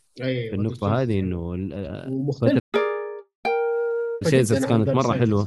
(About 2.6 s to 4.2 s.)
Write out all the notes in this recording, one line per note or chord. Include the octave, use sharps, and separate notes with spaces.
G#4 A#4 D5
A#4 G5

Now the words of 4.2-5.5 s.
عن كانت حلوة.